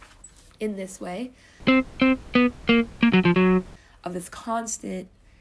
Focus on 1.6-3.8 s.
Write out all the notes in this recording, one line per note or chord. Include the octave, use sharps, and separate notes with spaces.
C4
C4
B3
A#3
A#3
F#3
F3
F#3